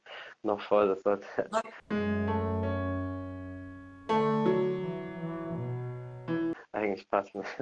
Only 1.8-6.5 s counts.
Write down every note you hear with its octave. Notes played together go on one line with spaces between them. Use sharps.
F#2 G#3
A3
C#4
D3 A3
F#3
E3
E3
B2
E3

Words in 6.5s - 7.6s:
eigentlich passen.